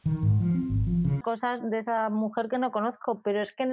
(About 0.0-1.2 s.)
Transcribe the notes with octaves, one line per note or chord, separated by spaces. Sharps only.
D#3
G#2
F3
C4
G#1
F3
C#3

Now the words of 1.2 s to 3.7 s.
cosas de esa mujer que no conozco, pero es que en